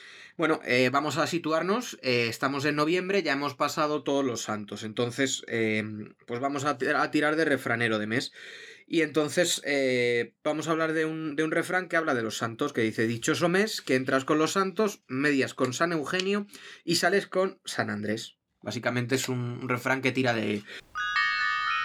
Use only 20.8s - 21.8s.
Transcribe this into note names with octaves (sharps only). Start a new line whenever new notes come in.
D#6 F#6 G#6
D6 D#6 A6 A#6 C#7 G7
F#6 A6 A#6
E6 F6 A6 D7 D#7